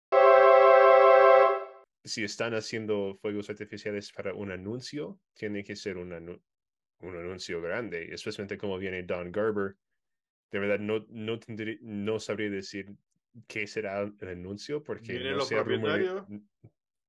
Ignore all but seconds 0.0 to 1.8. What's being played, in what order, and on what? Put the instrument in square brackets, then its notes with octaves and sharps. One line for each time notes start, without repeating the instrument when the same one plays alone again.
[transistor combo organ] G4 C5 C#5 E5